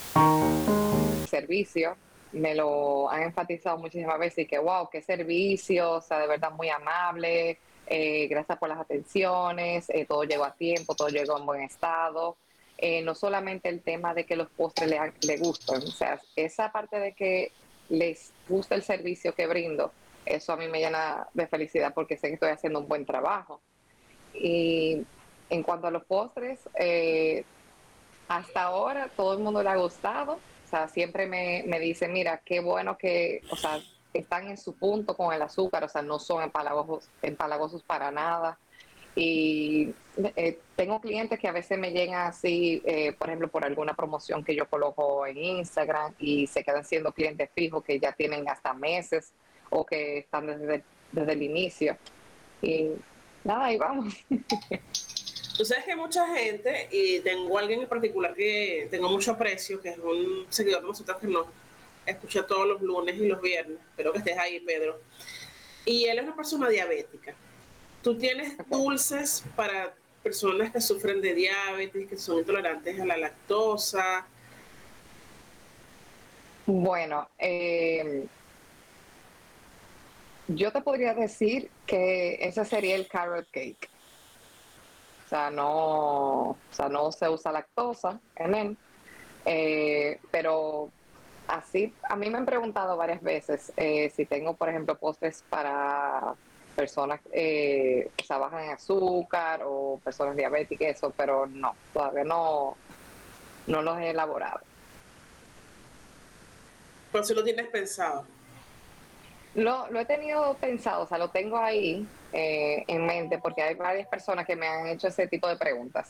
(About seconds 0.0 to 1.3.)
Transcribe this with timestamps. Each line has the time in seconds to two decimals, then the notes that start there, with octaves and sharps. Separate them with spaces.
0.16 D#3 A#5 C#6
0.41 D#2
0.68 G#3
0.92 D#2